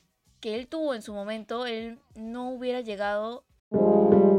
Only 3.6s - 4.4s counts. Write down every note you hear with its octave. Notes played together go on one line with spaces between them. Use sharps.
G2 F3 G3 G#3
G3